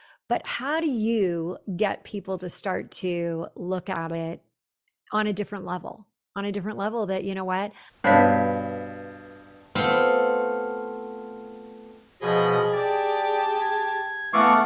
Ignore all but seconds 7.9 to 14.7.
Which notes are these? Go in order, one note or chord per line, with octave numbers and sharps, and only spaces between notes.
G2 B2 D#4 C5 C#5 F5 B5 B6
A3 B3 C4 F4
B2 F3 G#4 D#5 B5
G4 D5 A5
G#6
E3 A3 B3 A4 F5 F#5 C#6 D6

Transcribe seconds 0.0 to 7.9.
But how do you get people to start to look at it on a different level? On a different level that, you know what,